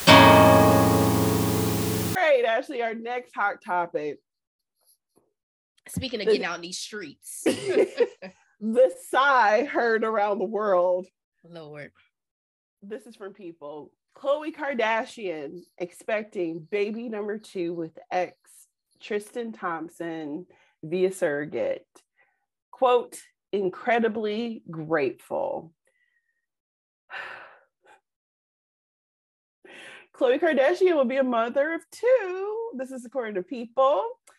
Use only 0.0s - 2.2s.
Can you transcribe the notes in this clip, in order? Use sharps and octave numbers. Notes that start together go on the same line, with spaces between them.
F2 A2 G#3 A#3 C#4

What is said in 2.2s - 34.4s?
right, Ashley, our next hot topic. Speaking of getting out in these streets. the sigh heard around the world. Lord. This is from people. Khloe Kardashian expecting baby number two with ex Tristan Thompson via surrogate. Quote, incredibly grateful. Khloe Kardashian will be a mother of two. This is according to People.